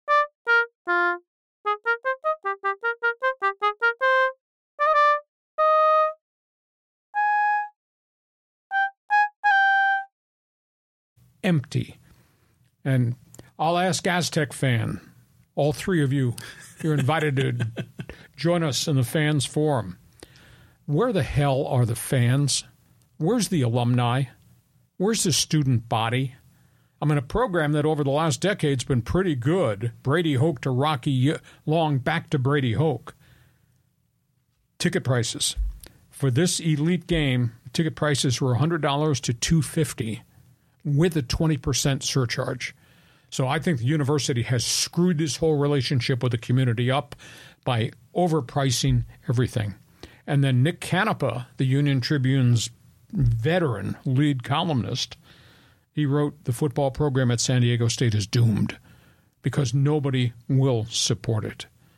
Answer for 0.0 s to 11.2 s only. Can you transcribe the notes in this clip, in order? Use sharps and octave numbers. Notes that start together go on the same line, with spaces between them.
D5
A#4
F4
G#4
A#4
C5
D#5
G4
G4
A#4
A#4
C5
G4
G#4
A#4
C5
D5
D#5
D5
D#5
G#5
G5
G#5
G#5
G5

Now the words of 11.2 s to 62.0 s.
empty. And I'll ask Aztec fan, all three of you, you're invited to join us in the fans forum. Where the hell are the fans? Where's the alumni? Where's the student body? I'm in a program that over the last decade's been pretty good. Brady Hoke to Rocky Long, back to Brady Hoke ticket prices for this elite game. Ticket prices were $100 to 250 with a 20% surcharge. So I think the university has screwed this whole relationship with the community up by overpricing everything. And then Nick Canepa, the Union Tribune's veteran lead columnist, he wrote the football program at San Diego State is doomed because nobody will support it.